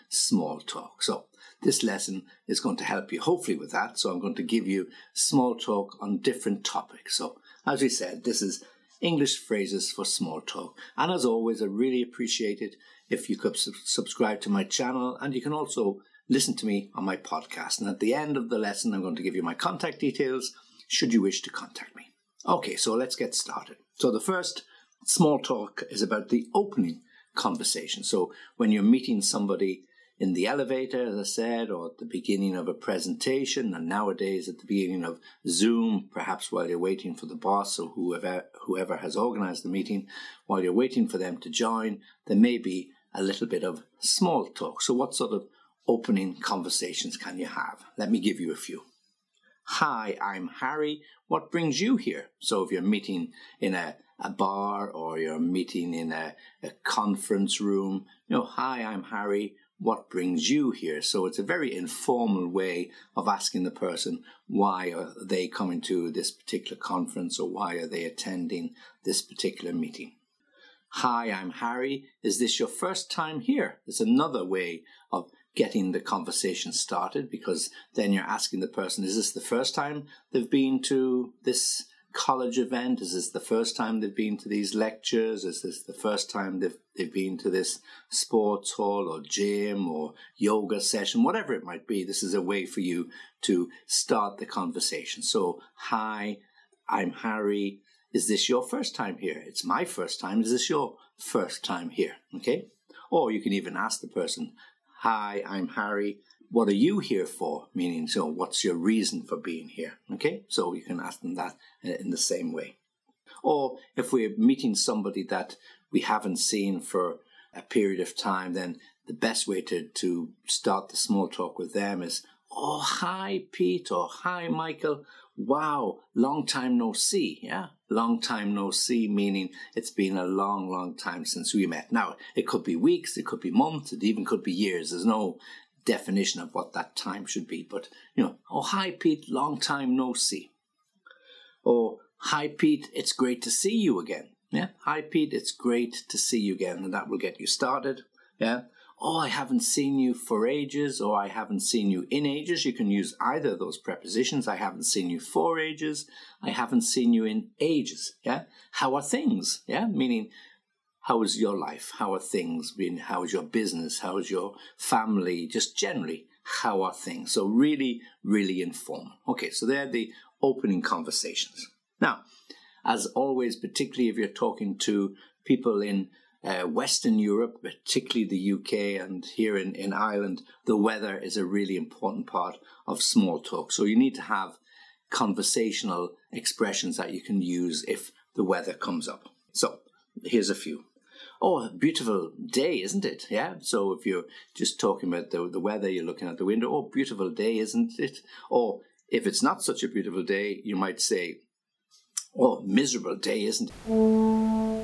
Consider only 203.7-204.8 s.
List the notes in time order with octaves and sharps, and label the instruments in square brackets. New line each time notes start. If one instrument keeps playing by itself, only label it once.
[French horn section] A3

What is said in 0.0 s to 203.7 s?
small talk. So this lesson is going to help you hopefully with that. So I'm going to give you small talk on different topics. So as we said, this is English phrases for small talk. And as always, I really appreciate it if you could subscribe to my channel and you can also listen to me on my podcast. And at the end of the lesson, I'm going to give you my contact details should you wish to contact me. Okay, so let's get started. So the first small talk is about the opening conversation. So when you're meeting somebody in the elevator, as I said, or at the beginning of a presentation, and nowadays at the beginning of Zoom, perhaps while you're waiting for the boss or whoever, whoever has organized the meeting, while you're waiting for them to join, there may be a little bit of small talk. So what sort of opening conversations can you have? Let me give you a few. Hi, I'm Harry. What brings you here? So if you're meeting in a, a bar or you're meeting in a, a conference room, you know, hi, I'm Harry. What brings you here? So it's a very informal way of asking the person why are they coming to this particular conference or why are they attending this particular meeting. Hi, I'm Harry. Is this your first time here? It's another way of getting the conversation started because then you're asking the person, is this the first time they've been to this college event? Is this the first time they've been to these lectures? Is this the first time they've, they've been to this sports hall or gym or yoga session? Whatever it might be, this is a way for you to start the conversation. So, hi, I'm Harry. Is this your first time here? It's my first time. Is this your first time here? Okay. Or you can even ask the person, Hi, I'm Harry. What are you here for? Meaning, so what's your reason for being here? Okay, so you can ask them that uh, in the same way. Or if we're meeting somebody that we haven't seen for a period of time, then the best way to, to start the small talk with them is, Oh, hi, Pete, or hi, Michael. Wow, long time no see. Yeah, long time no see, meaning it's been a long, long time since we met. Now, it could be weeks, it could be months, it even could be years. There's no definition of what that time should be. But, you know, oh, hi, Pete, long time no see. Or, hi, Pete, it's great to see you again. Yeah, hi, Pete, it's great to see you again. And that will get you started. Yeah oh, I haven't seen you for ages, or I haven't seen you in ages. You can use either of those prepositions. I haven't seen you for ages. I haven't seen you in ages. Yeah. How are things? Yeah. Meaning, how is your life? How are things? Been? How is your business? How is your family? Just generally, how are things? So really, really informal. Okay. So they're the opening conversations. Now, as always, particularly if you're talking to people in uh, Western Europe, particularly the UK and here in, in Ireland, the weather is a really important part of small talk. So you need to have conversational expressions that you can use if the weather comes up. So here's a few. Oh, beautiful day, isn't it? Yeah. So if you're just talking about the, the weather, you're looking at the window. Oh, beautiful day, isn't it? Or if it's not such a beautiful day, you might say, Oh, miserable day, isn't